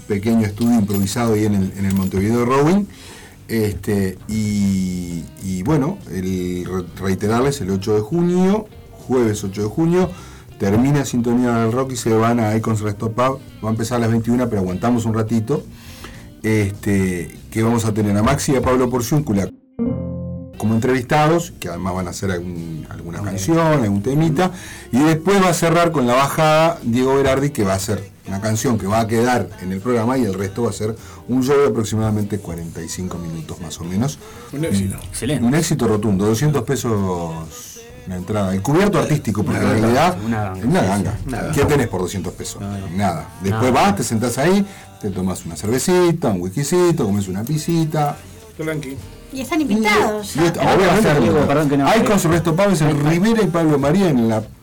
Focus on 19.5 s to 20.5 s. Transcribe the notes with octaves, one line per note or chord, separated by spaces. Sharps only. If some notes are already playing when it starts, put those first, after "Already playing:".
Already playing: C4
A#3
F2 C3 C4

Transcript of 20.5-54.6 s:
como entrevistados, que además van a hacer algún- alguna canción, algún temita, y después va a cerrar con la bajada Diego Berardi, que va a hacer una canción que va a quedar en el programa y el resto va a ser un show de aproximadamente 45 minutos más o menos. Un éxito. Excelente. Un éxito rotundo, 200 pesos la entrada. El cubierto artístico, porque en realidad una ganga, una. ¿Qué tenés por 200 pesos? Nada. Después Nada. vas, te sentás ahí, te tomas una cervecita, un whiskycito, comes una pisita. Tranqui. Y están invitados. Y voy a obviamente, no. perdón que no- Hay con Resto Pablo es en Rivera y Pablo María en la,